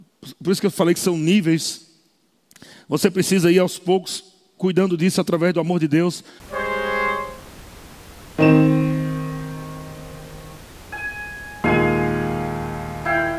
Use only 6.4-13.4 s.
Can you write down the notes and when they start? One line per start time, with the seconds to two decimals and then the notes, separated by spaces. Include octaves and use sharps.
6.52 G3 G#3 C5 C#5
8.38 D#3 C4 E7
10.92 G#5
11.64 D#2 A#2 G#3 F5 G#5
13.05 E4 F5 G5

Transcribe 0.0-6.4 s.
Por isso que eu falei que são níveis. Você precisa ir aos poucos cuidando disso através do amor de Deus,